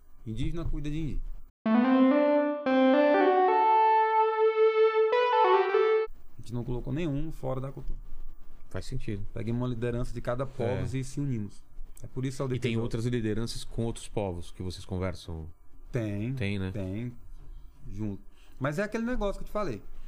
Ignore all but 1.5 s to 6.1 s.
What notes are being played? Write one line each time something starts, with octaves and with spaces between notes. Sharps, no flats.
A3
B3
C4
D4
C4
D4
G4
F#4
A4
B4
A4
F#4
G4
G4
A4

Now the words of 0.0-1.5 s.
Indígena cuida de indígena.